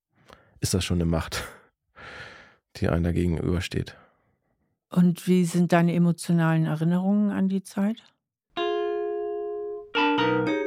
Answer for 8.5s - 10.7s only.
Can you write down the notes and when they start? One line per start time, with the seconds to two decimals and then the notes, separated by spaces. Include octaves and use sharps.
8.57 F4 G#4
9.95 D4 A#4 A5 B5
10.18 B1 D#4 A#4 B4 A#5
10.47 D#4 G4 G#4 C#5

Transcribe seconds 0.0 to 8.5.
ist das schon eine Macht, die einem dagegen übersteht. Und wie sind deine emotionalen Erinnerungen an die Zeit?